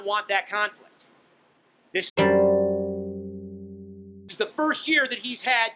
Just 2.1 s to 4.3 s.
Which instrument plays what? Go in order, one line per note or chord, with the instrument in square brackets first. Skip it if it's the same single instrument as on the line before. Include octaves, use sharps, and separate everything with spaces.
[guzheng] F#2 G3 C5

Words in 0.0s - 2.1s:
want that conflict. This